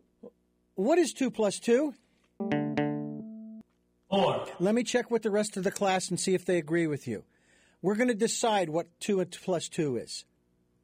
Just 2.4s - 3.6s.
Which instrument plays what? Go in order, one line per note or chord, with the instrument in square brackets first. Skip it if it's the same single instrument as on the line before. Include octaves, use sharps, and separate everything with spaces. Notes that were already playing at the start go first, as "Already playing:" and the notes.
Already playing: [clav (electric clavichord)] G3 [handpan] A3
[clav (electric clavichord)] D3
D3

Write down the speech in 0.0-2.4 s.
what is two plus two?